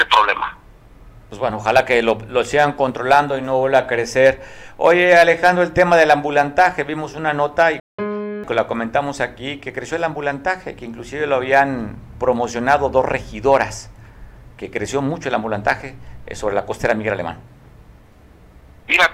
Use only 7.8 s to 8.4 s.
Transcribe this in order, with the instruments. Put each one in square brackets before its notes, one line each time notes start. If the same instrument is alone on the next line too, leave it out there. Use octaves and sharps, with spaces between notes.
[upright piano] G#3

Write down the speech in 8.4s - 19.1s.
la comentamos aquí, que creció el ambulantaje, que inclusive lo habían promocionado dos regidoras, que creció mucho el ambulantaje eh, sobre la costera Miguel Alemán. Mira,